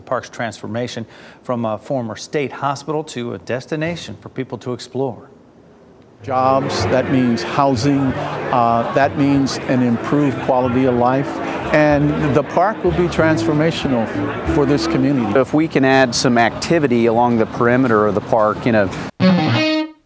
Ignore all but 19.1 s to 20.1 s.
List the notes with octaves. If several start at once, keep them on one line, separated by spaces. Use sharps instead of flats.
F#3
F3
D#3
A#2
D#4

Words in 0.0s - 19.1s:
park's transformation from a former state hospital to a destination for people to explore. Jobs, that means housing, uh, that means an improved quality of life, and the park will be transformational for this community. If we can add some activity along the perimeter of the park, you know,